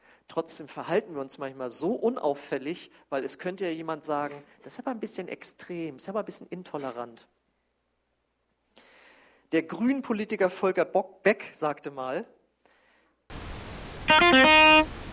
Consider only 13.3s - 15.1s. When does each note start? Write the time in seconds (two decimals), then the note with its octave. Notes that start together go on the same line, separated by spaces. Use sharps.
14.10 D#4
14.21 F4
14.33 C4
14.44 D#4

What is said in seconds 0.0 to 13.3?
Trotzdem verhalten wir uns manchmal so unauffällig, weil es könnte ja jemand sagen, das ist aber ein bisschen extrem, das ist aber ein bisschen intolerant. Der Grünpolitiker Volker Beck sagte mal,